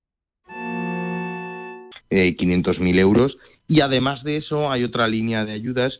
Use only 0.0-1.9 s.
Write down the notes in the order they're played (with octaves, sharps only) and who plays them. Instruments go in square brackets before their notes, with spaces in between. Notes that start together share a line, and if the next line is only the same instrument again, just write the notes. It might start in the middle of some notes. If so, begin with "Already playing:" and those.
[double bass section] F3 A#3 [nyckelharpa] F#4 A5